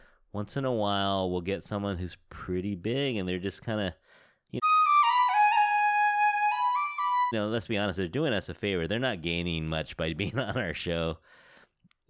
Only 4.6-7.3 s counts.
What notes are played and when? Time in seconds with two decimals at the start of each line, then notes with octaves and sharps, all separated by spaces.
4.62 D#6
4.86 D6
5.03 A#5
5.10 B5
5.29 F#5
5.34 G#5
5.52 A#5
5.57 G#5
6.52 B5
6.75 D6
6.99 B5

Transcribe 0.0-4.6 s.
once in a while we'll get someone who's pretty big and they're just kind of you